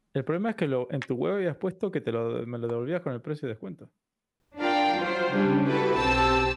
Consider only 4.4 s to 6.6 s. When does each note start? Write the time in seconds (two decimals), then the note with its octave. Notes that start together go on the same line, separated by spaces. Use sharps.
4.58 D4 F4 A#4 D5 F5 G5
4.95 F#3 F4 C5
5.32 C#3 G3 C#4 D4
5.66 E4 F#4 G4 A4 B4
5.95 B1 C4 G4 A5 E6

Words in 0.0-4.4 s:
El problema es que lo, en tu web habías puesto que te lo, me lo devolvías con el precio de descuento.